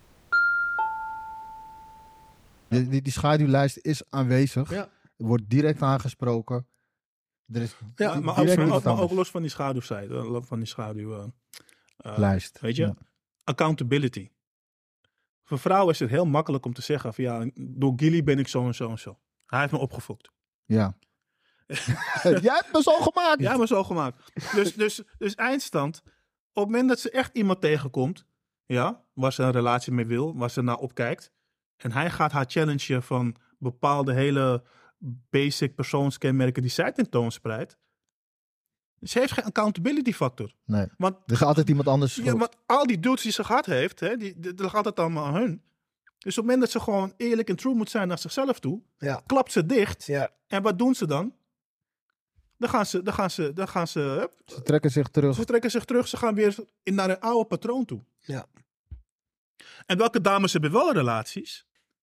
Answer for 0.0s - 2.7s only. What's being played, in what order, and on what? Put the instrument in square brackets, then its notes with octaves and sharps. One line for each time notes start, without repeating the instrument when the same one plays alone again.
[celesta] F6
A5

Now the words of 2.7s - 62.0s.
Die, die, die schaduwlijst is aanwezig, Ja. wordt direct aangesproken. Er is Ja, maar, ook, maar ook los van die schaduwzijde, eh, van die schaduw. eh, eh. Weet je, Ja. accountability. Voor vrouwen is het heel makkelijk om te zeggen van ja, door Gilly ben ik zo en zo en zo. Hij heeft me opgefokt. Ja. Jij hebt me zo gemaakt. Ja, maar zo gemaakt. Dus, dus, dus eindstand, op het moment dat ze echt iemand tegenkomt, ja, waar ze een relatie mee wil, waar ze naar opkijkt, en hij gaat haar challengen van bepaalde hele basic persoonskenmerken die zij tentoonspreidt, ze heeft geen accountability factor. Nee, Want er is altijd iemand anders Ja, want al die dudes die ze gehad heeft, hè, die, die, dat ligt altijd allemaal aan hun. Dus op het moment dat ze gewoon eerlijk en true moet zijn naar zichzelf toe, Ja. klapt ze dicht. Ja. En wat doen ze dan? Dan gaan ze, dan gaan ze, dan gaan ze, hup, Ze trekken zich terug. ze trekken zich terug, ze gaan weer in, naar een oude patroon toe. Ja. En welke dames hebben wel relaties?